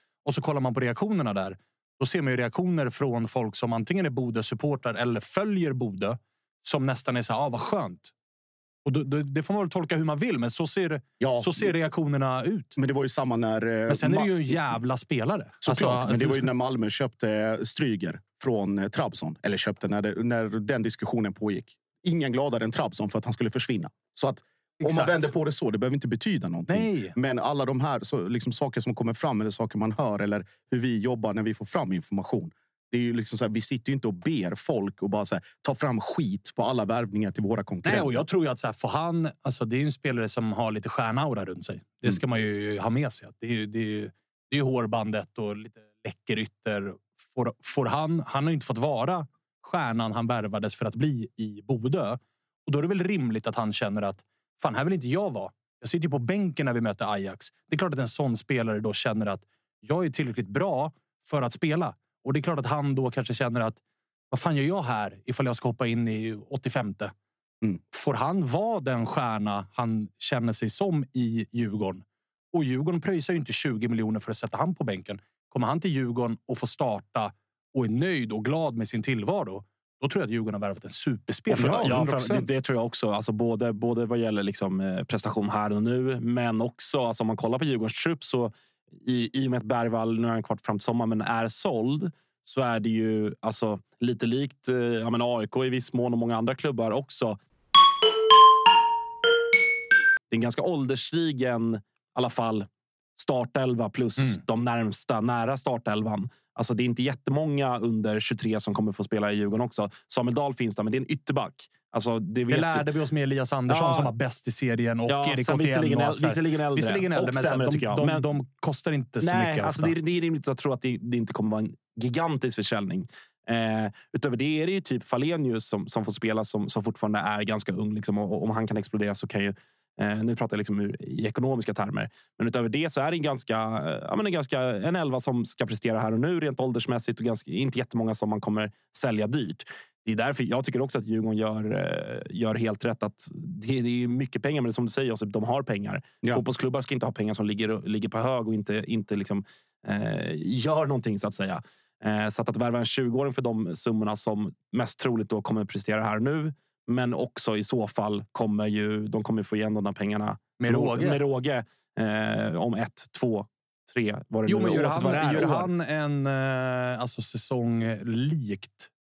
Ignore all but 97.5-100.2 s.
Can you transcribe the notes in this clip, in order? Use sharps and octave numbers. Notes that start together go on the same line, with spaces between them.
C#6
A4
C6
A#5
A#4
C#7
G6